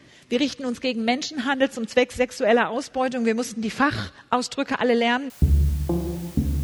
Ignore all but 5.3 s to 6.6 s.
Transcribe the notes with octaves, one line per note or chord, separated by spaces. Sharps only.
D2
F3
D2